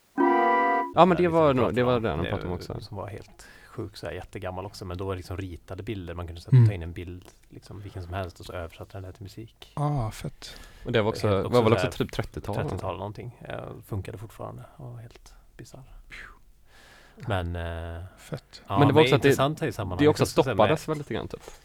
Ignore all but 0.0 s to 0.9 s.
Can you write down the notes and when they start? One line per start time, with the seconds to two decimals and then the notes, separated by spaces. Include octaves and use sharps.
0.18 A#3 B3 C#4 F4 G4 B5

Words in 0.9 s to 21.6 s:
Ja, men det var liksom nog- pratar det var den de Det- pratade om också. Som var helt sjuk, så här, jättegammal också. Men då var det liksom ritade bilder. Man kunde sätta, Mm. ta in en bild, liksom vilken som helst och så översatte den det till musik. Ah, fett. Och det var också, Helt också var väl så också här typ 30-tal? 30-tal någonting. Eh, funkade fortfarande. och helt bisarr. Men, eh, Fett. ja, Men det var också att det- i sammanhanget. Det också så här stoppades väl lite grann typ.